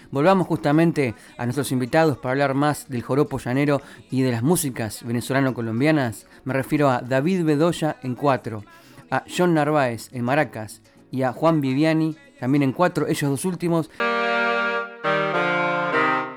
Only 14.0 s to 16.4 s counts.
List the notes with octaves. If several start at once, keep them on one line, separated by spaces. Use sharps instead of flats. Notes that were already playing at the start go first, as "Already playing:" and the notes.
Already playing: G3 A#3
D#3 G3
D3 F3
C3 D#3